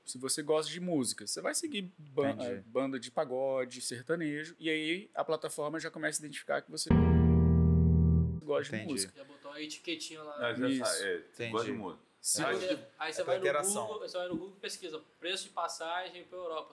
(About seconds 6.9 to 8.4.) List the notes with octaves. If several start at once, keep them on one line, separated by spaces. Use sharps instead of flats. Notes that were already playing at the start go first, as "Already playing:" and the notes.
E1 E2 G3 A#3